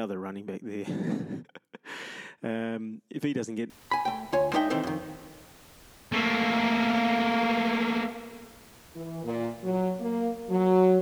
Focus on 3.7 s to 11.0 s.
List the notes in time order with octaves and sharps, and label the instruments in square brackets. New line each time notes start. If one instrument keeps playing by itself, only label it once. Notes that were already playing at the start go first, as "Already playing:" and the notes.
[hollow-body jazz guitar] G#5 B5
A3 G5
D2 F4 C#5 G#5
G#3 D4 D#4 E5 G5
D#3 E3 A3 C4 D#4
F2 D#3
[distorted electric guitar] A3 A#3
[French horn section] E3
A#2
F#3
A#3
F#3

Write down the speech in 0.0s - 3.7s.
other running back there. um, if he doesn't get,